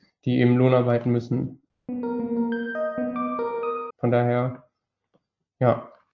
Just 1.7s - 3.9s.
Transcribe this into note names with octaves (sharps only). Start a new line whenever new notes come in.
B3
A#4
A#3
A#4
G6
D#5
B3
D6
A#4
D#6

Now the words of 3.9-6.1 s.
Von daher, ja,